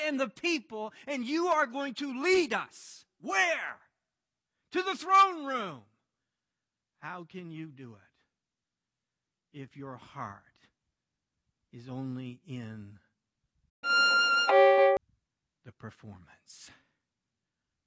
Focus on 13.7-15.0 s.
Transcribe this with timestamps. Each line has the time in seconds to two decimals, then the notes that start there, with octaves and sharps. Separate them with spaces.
13.87 F6
14.49 G4 C#5